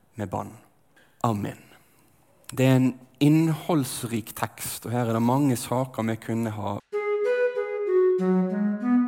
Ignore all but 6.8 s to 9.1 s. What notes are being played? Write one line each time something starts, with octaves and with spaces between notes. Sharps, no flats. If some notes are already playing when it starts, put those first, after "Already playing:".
G#4
B4
G#4
F#4
F#3
G#3
B3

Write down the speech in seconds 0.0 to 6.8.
med bann. Amen. Det er en innholdsrik tekst, og her er det mange saker vi kunne ha